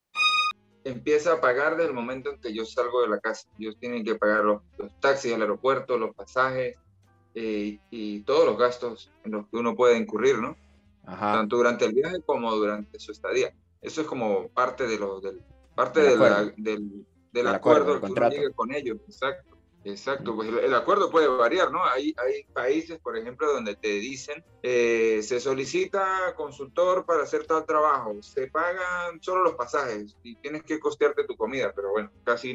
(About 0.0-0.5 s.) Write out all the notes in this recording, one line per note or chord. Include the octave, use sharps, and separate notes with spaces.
D#6